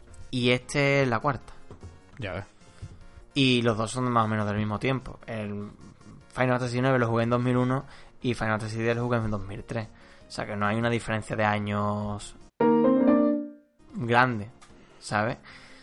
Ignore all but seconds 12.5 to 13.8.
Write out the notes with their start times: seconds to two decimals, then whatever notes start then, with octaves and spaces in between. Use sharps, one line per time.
12.60 D#3 A#3 A#4
12.84 C4 C5
12.96 D4
13.00 A#3
13.07 D4 D5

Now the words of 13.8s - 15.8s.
grande, ¿sabes?